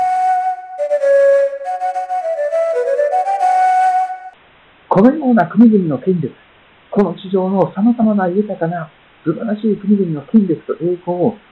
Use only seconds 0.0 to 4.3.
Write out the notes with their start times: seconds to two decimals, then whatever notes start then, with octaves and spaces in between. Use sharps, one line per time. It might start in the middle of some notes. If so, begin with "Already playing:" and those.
Already playing: F#5
0.78 D5
0.90 D5
1.00 C#5
1.66 F#5
1.80 F#5
1.94 F#5
2.09 F#5
2.23 E5
2.37 D5
2.50 E5
2.75 B4
2.86 C#5
2.97 D5
3.11 F#5
3.25 G5
3.40 F#5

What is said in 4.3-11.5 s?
このような国々の権力、この地上の様々な豊かな素晴らしい国々の権力と栄光を